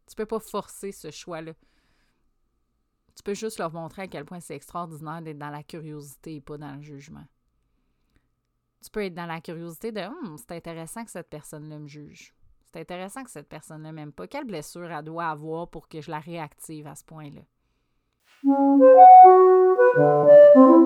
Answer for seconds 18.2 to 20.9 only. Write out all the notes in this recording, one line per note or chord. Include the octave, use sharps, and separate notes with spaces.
C#4
C5
F#5
F#4
B4
D3
D5
C4
E4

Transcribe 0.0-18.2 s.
Tu peux pas forcer ce choix-là. Tu peux juste leur montrer à quel point c'est extraordinaire d'être dans la curiosité et pas dans le jugement. Tu peux être dans la curiosité de hum, c'est intéressant que cette personne-là me juge. C'est intéressant que cette personne-là m'aime pas. Quelle blessure elle doit avoir pour que je la réactive à ce point-là?